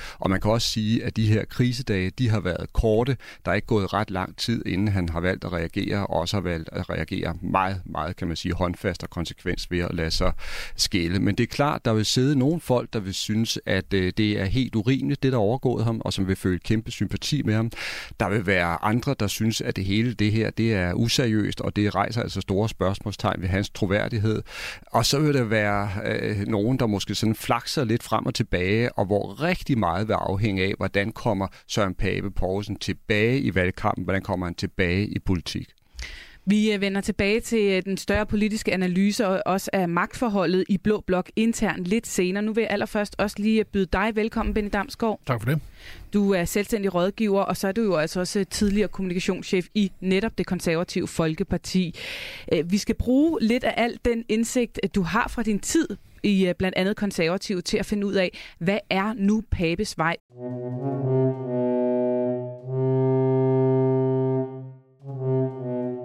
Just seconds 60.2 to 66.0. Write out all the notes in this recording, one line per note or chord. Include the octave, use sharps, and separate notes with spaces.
B2
B2
C#3
B2
C3
B2
C3
C#3
C3
B2
B2